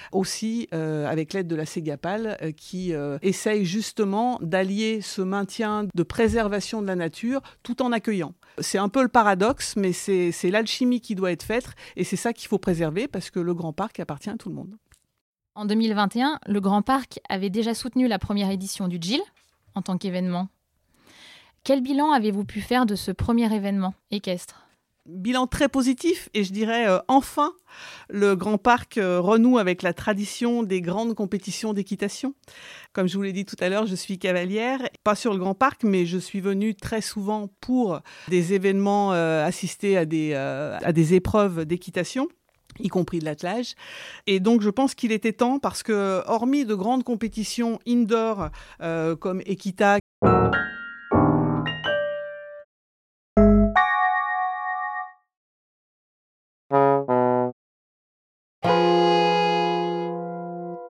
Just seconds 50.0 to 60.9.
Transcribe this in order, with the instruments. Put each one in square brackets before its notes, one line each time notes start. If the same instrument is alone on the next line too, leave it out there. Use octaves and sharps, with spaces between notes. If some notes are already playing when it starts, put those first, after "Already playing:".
[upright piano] D#1 A1 F#3 A#4 E6
F6 G6 G#6 A#6
A#1 D#3 B3 D4 G4 C#6
A#6 F7
D5 G6 F#7
[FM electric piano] G1 G#3 E5
F#5 G#5 C#6 D6 A#6
[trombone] C#3
B2
[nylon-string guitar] F3 [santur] F4 B4 [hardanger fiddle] G#4